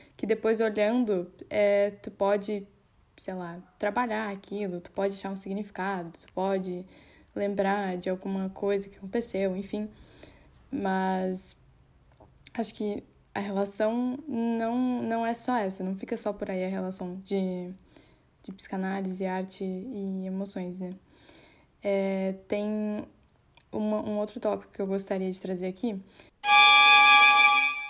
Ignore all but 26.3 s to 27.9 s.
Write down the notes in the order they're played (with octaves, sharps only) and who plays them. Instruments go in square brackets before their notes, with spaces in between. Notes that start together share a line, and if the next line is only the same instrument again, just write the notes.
[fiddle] G#5 D6